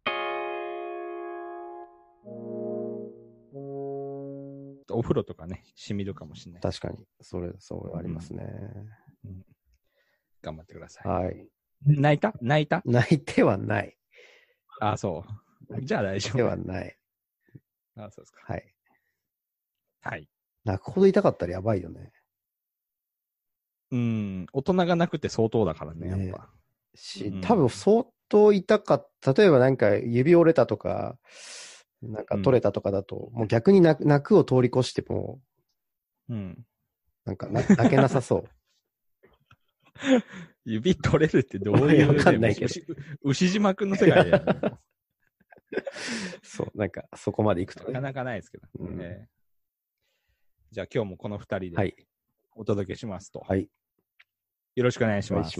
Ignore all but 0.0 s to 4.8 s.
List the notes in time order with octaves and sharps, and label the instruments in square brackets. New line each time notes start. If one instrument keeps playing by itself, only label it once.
[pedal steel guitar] F4 G#4 C#5 D#5
[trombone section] A#2 G#3
C#3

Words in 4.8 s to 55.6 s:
お風呂とかね、染みるかもしれない。確かに。それ、そうありますね。頑張ってください。はい。泣いた？泣いた？泣いてはない。あ、そう。じゃあ大丈で夫。はない。あ、そうですか。はい。はい。泣くほど痛かったらやばいよね。うん。大人が泣くって相当だからね、ねやっぱ。しうん、多分相当痛かった。例えばなんか指折れたとか、なんか取れたとかだと、もう逆に泣く泣くを通り越しても、うん。なんかな泣けなさそう。指取れるってどういう、 わかんないけど牛牛島くんの世界で、なそう、なんかそこまで行くとね。かなかないですけど。うんええじゃあ今日もこの二人ではい。お届けしますと。はい。よろしくお願いします。